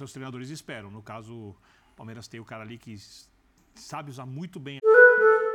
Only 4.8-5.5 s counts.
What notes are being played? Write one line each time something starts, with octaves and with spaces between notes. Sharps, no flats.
A4
B4
A4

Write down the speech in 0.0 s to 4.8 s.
seus treinadores esperam. No caso, o Palmeiras tem o cara ali que sabe usar muito bem